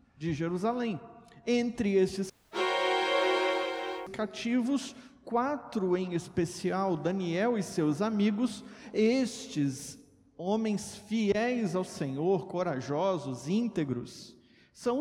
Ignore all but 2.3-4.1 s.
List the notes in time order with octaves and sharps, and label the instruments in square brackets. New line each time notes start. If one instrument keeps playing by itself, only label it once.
[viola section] E4 F#4 A#4 C5 C#5 G5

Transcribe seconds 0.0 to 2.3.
de Jerusalém. Entre esses